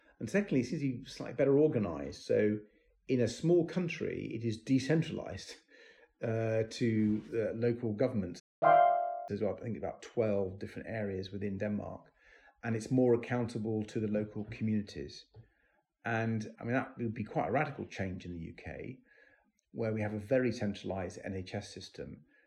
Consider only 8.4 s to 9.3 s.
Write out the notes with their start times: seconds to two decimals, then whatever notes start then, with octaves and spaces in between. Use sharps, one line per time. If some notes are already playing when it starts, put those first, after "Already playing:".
8.62 D5 E5 F5 G5 C6